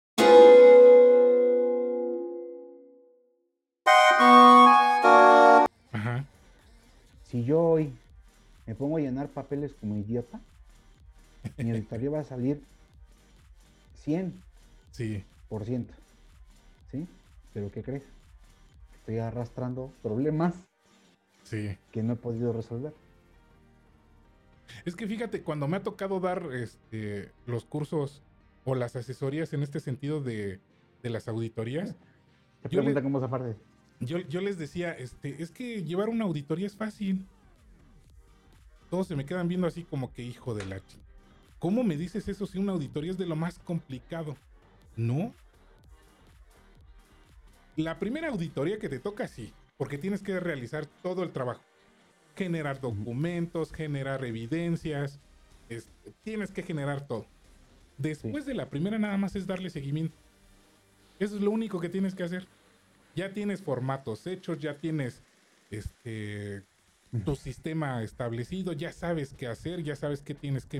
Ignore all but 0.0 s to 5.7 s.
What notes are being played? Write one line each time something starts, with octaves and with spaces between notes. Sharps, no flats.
B3 C#4 F4 G#4 B4 C5
D#5 F#5 G5 C6
B3 C#6
G#5
A#3 D4 F#4 A#4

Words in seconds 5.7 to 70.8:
Ajá. Si yo hoy me pongo a llenar papeles como idiota, mi auditoría va a salir 100%. Sí. ¿Sí? Pero ¿qué crees? Estoy arrastrando problemas Sí. que no he podido resolver. Es que fíjate, cuando me ha tocado dar este, los cursos o las asesorías en este sentido de, de las auditorías, Te Yo le- pregunta cómo yo, yo les decía, este, es que llevar una auditoría es fácil. Todos se me quedan viendo así como que hijo de la ¿Cómo me dices eso si una auditoría es de lo más complicado? No. La primera auditoría que te toca, sí, porque tienes que realizar todo el trabajo. Generar documentos, generar evidencias, es- tienes que generar todo. Después de la primera nada más es darle seguimiento. Eso es lo único que tienes que hacer. Ya tienes formatos hechos, ya tienes este tu sistema establecido, ya sabes qué hacer, ya sabes qué tienes que